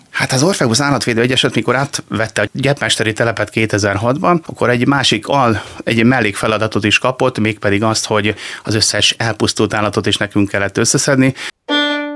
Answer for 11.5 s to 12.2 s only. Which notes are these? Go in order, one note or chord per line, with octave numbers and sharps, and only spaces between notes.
D4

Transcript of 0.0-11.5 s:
Hát az Orfeusz Állatvédő Egyesület, mikor átvette a gyepmesteri telepet 2006-ban, akkor egy másik al, egy mellékfeladatot is kapott, mégpedig azt, hogy az összes elpusztult állatot is nekünk kellett összeszedni.